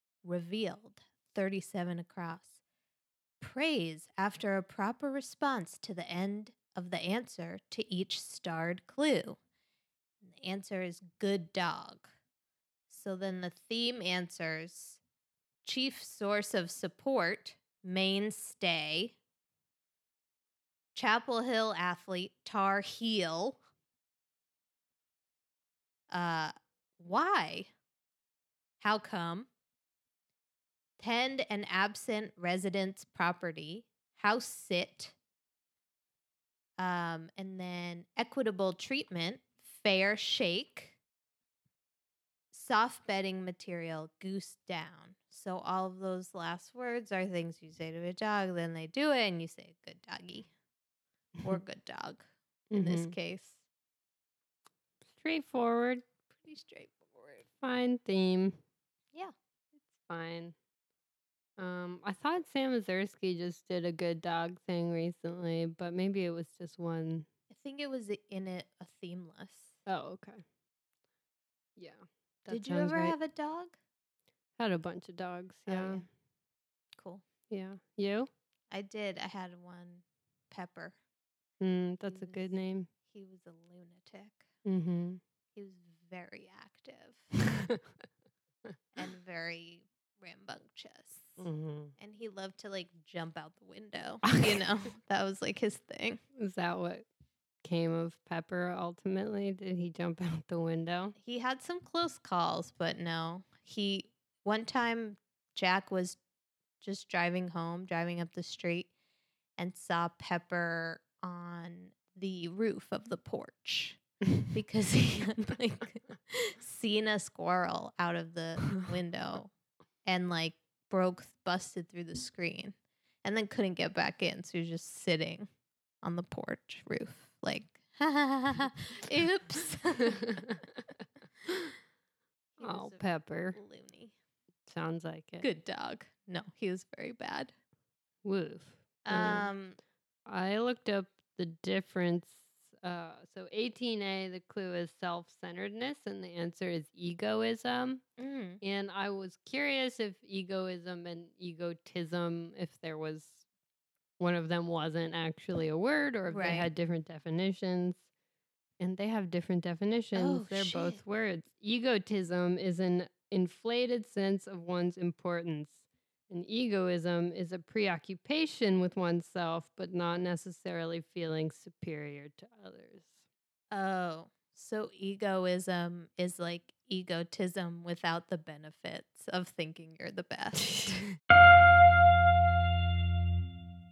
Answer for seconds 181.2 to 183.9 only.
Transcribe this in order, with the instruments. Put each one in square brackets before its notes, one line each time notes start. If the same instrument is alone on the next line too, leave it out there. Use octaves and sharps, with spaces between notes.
[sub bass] F2 [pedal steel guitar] F5